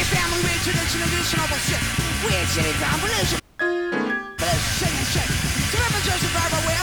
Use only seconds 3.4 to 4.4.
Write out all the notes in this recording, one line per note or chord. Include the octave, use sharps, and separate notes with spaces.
F4 D#5 G#6
D#3 G#3 A3 B3 C#4
G4 G#6